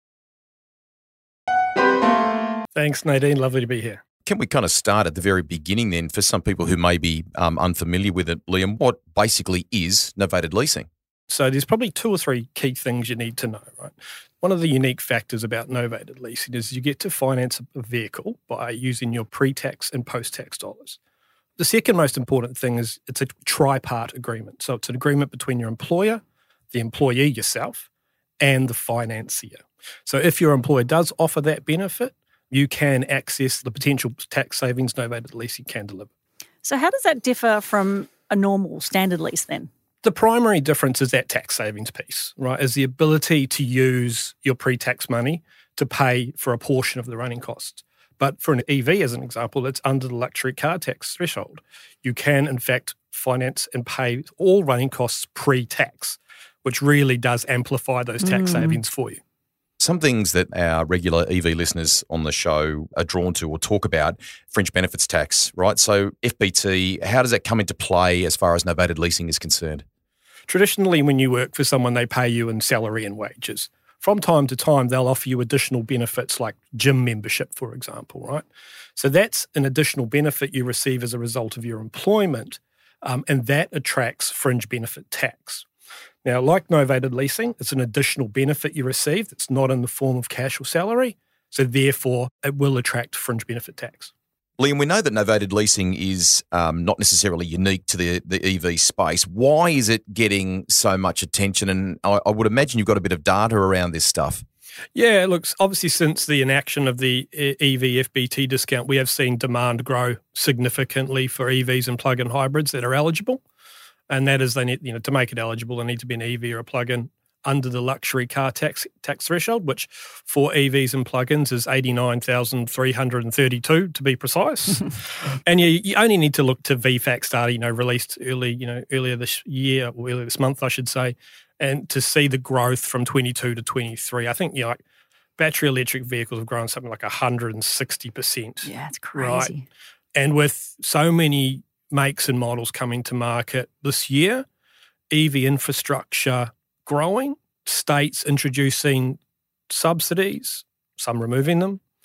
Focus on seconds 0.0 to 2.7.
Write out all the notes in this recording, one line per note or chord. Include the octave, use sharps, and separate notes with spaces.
F#5
G3 C4 G4 B4 C5
A3 A#3 C6